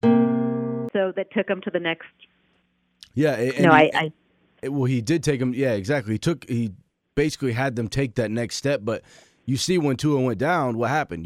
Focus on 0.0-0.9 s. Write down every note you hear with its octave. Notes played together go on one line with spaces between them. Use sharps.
C3 A#3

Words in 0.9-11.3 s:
So that took him to the next. yeah. And no, he, I, I. well, he did take him. Yeah, exactly. He took. He basically had them take that next step, but. You see, when Tua went down, what happened?